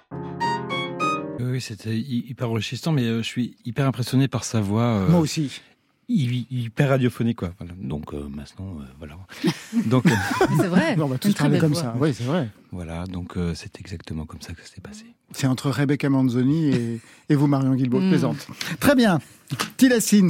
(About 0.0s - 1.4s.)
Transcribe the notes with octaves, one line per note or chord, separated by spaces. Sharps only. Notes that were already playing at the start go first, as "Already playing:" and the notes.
F2 C#3 F3
C3 F3 G#3 A#5
C#3 F3 C4 C#6
G2 D#3 G3 C#4 D#6